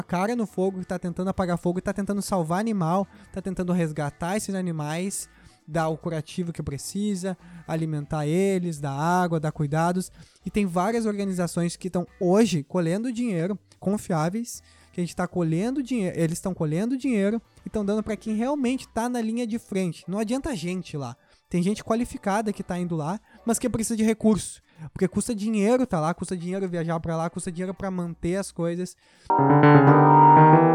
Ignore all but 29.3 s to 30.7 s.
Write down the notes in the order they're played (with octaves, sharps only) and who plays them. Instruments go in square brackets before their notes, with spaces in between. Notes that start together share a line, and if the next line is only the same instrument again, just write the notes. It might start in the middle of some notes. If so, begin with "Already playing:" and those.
Already playing: [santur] G3 B3 D#4
[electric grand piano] C#3
D3
D3
C#3
[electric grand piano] D3 [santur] B3 D#4 G4 A#4
[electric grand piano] D#3
E3